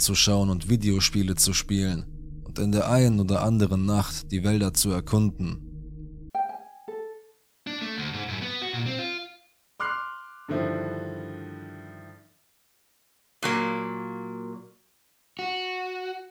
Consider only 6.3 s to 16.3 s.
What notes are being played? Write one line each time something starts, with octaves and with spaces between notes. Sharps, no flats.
G5
G#5
A4
D4
A3
D2
G#2
F#2
B3
F#4
A#2
C4
F4
C6 D6 F6 F#6 C7
G2 D3 D#3 F3 E4
A#2 F#3 A#3
F#4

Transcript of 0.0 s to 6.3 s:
zu schauen und Videospiele zu spielen und in der einen oder anderen Nacht die Wälder zu erkunden.